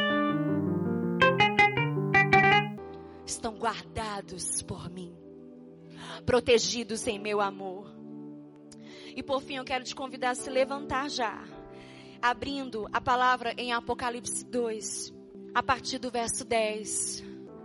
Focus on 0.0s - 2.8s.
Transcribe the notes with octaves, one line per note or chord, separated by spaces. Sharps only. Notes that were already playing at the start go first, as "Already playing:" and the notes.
Already playing: G#3 D5
D4
D#3
G2
F3
A#3
F3
C3 C5
G#3 G#4
C3 G#4
D3 A#4
G3
D3 G4
G#3 G4
G4
G#3 G#4